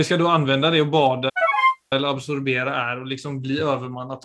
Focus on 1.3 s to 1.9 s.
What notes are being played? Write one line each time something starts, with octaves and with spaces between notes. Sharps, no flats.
F#5
E5
C#6
G#5
C6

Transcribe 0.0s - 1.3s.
skal da anvende det å bade